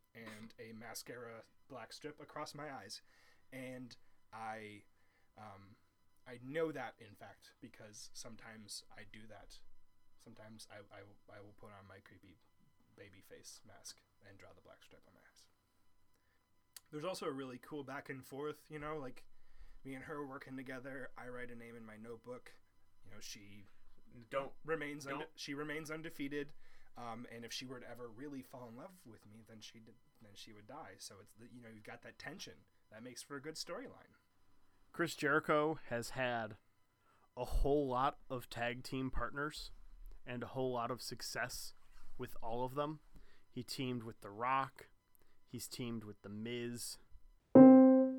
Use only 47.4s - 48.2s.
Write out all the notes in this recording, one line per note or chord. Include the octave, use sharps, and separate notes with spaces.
C4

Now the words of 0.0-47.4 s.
and a mascara black strip across my eyes, and I, um, I know that in fact because sometimes I do that. Sometimes I, I, I will put on my creepy baby face mask and draw the black strip on my eyes. There's also a really cool back and forth, you know, like me and her working together. I write a name in my notebook. You know, she Don't remains Don't- she remains undefeated. Um, and if she were to ever really fall in love with me, then she did, then she would die. So it's the, you know you've got that tension that makes for a good storyline. Chris Jericho has had a whole lot of tag team partners and a whole lot of success with all of them. He teamed with The Rock. He's teamed with The Miz.